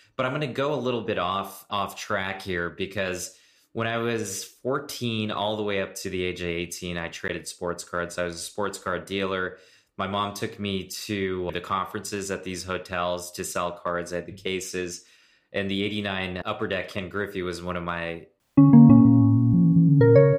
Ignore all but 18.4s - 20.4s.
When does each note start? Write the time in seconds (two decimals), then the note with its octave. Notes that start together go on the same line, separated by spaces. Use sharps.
18.57 D3 C#4
18.73 D3 A#3
18.89 A#2 C#4
19.05 A#2
19.21 A2
19.36 A#2
19.53 F3
19.64 E3
19.76 E3
19.89 D3
20.00 A#2 A#4
20.15 C#3 C#5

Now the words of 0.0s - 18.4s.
But I'm going to go a little bit off off track here because when I was 14 all the way up to the age of 18, I traded sports cards. I was a sports card dealer my mom took me to the conferences at these hotels to sell cards. I had the cases. And the 89 Upper Deck Ken Griffey was one of my